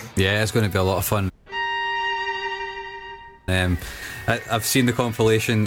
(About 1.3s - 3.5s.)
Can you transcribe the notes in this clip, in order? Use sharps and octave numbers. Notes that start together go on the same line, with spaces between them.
G4 A#5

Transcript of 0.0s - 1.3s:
Yeah, it's going to be a lot of fun.